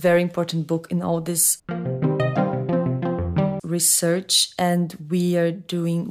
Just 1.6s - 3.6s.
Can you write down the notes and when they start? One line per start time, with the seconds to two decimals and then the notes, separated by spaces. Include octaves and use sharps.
1.69 F3 A#3
1.85 C3
2.02 D#3 G3 C4
2.20 C3 D#5
2.36 D#3 G3 C4 F5
2.53 C3
2.69 F3 C4
2.86 C3
3.02 F3 C4
3.19 F2
3.36 D#3 G3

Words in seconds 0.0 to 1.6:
very important book in all this